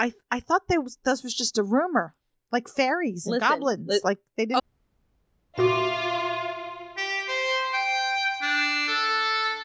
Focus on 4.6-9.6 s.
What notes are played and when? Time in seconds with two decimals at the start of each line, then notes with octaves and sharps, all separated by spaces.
5.58 A#2 F4 F#4 E5 C6 D6
6.97 G4
7.28 C5
7.74 G5
8.42 D4
8.88 A4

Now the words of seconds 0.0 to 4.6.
I I thought there was this was just a rumor, like fairies and Listen, goblins. li- like they didn't.